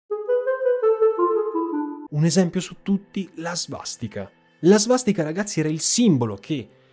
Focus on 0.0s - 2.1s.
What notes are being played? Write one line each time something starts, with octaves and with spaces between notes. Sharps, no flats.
G#4
B4
C5
B4
A4
A4
F4
A4
G#4
E4
D4